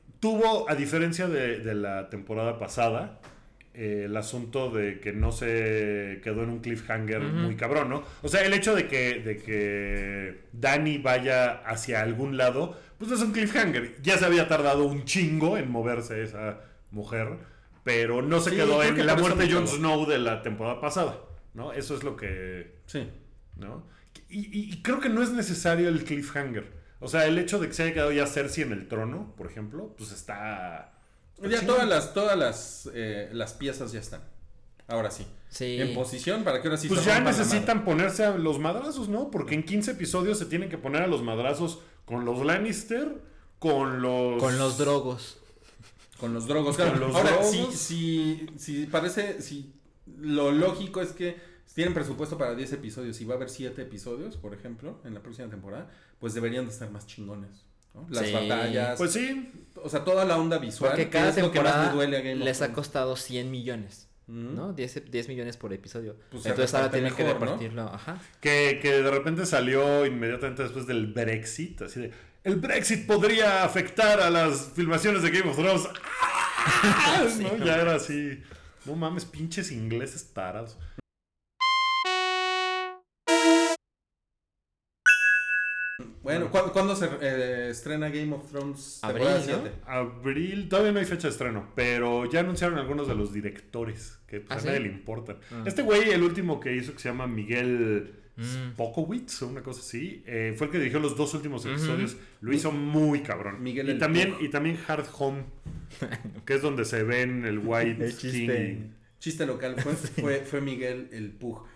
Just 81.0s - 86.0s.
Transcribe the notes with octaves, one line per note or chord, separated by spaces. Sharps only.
C6
F#4
E4 A#4
F#6 G#6 E7